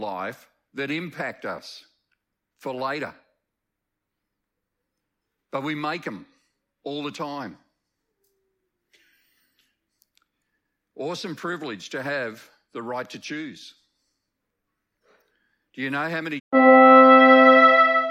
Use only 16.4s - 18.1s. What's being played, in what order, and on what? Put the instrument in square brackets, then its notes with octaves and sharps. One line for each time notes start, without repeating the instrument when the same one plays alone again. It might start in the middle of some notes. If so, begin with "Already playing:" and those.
[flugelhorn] C4 [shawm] E5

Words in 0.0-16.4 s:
life that impact us for later. But we make them all the time. Awesome privilege to have the right to choose. Do you know how many